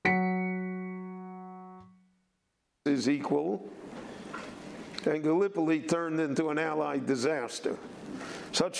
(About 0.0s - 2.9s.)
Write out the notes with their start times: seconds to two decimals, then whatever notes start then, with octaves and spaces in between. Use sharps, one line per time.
0.05 F#3 F#5 B6 C#7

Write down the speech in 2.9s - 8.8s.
his equal. And Gallipoli turned into an Allied disaster. Such